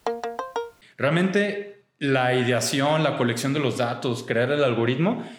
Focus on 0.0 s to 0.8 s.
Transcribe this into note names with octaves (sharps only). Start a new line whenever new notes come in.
A#3
A#3
C5
A#4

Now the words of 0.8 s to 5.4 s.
Realmente la ideación, la colección de los datos, crear el algoritmo,